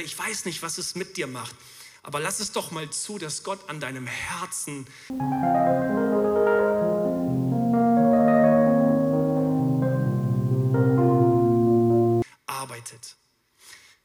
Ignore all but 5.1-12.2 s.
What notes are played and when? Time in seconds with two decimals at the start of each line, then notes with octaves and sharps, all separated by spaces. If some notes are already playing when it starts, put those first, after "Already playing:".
Already playing: C4
5.20 C#3 G#5
5.32 G5
5.42 F3 F5
5.55 D#5
5.66 C4 C5
5.82 C5
5.89 G#3
5.97 A#4
6.12 G#3 G#4
6.24 G#4
6.35 G#3 A#4
6.47 A#4
6.59 G#3 C5
6.82 F3
7.05 C4
7.28 C3
7.52 A#3
7.74 A#3
7.97 D#3 C#5
8.13 D#5
8.20 A#3
8.28 D#5
8.43 D#3 C#5
8.67 C4
8.90 D#3
9.13 D#3
9.36 C4
9.59 C3
9.82 G3 C5
10.05 A#2
10.28 C3
10.51 C3
10.74 C4 A#4
10.98 A#2 F4
11.20 A#2
11.44 A#3
11.67 A#2
11.89 A#2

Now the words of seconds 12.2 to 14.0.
arbeitet.